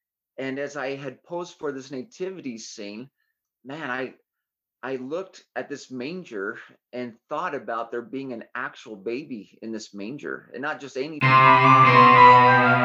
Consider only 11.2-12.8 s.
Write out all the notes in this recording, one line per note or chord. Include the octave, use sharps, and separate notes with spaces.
C3 C6
B5
C6
D6
B2 C6
B5
G5
F5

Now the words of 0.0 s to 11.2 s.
And as I had posed for this nativity scene, man, I I looked at this manger and thought about there being an actual baby in this manger, and not just any